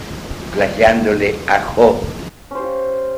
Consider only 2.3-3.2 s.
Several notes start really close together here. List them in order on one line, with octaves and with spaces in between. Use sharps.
C#4 C5 G4 F4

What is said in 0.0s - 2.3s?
plagiándole a Job,